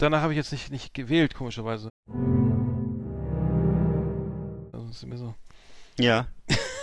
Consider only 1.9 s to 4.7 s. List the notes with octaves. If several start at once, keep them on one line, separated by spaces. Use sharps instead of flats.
F1 F#2 A2 C3 A3 B3
C#2 A2 C3 D#3 E3 G3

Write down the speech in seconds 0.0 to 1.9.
danach habe ich jetzt nicht, nicht gewählt, komischerweise.